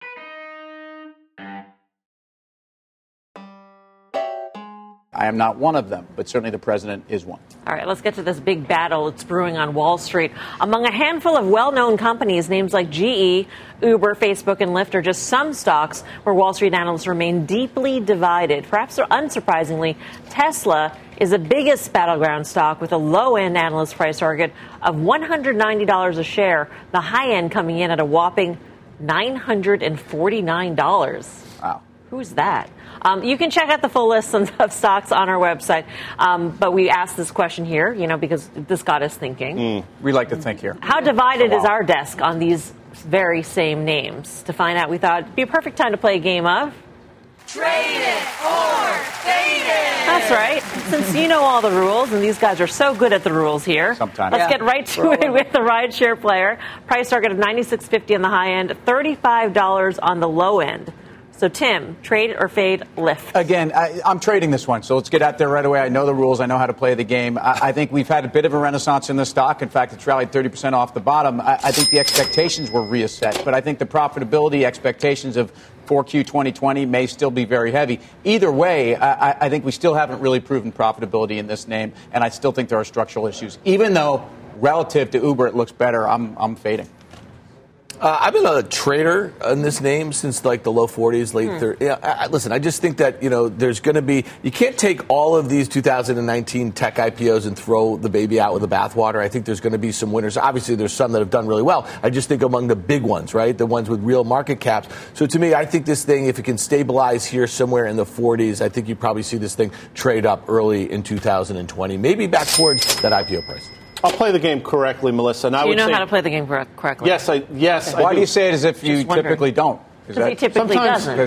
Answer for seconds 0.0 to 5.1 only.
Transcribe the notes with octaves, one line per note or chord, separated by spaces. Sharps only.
B4
D#4
G2
G3
F#4 G4 C#5 D5 E5
G#3